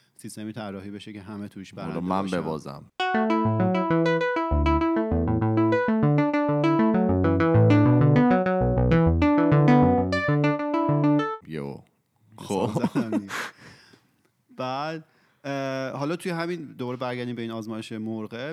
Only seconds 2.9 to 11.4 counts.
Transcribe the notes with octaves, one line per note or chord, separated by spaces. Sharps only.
F#4
A3
E4
A2
F#3
E4
E3
B4
B4
E4
D2
E4
E4
A3
E2
A2
A2
E4
B4
A3
D3
D4
D4
D3
E4
A3
F#3
F#2
E3
E3
A2
D4
B2
D3
B3
F#3
F#3
B1
B1
E3
E2
D4
E3
D3
B3
F#2
F#2
D5
D3
D4
D4
E4
D3
D4
A4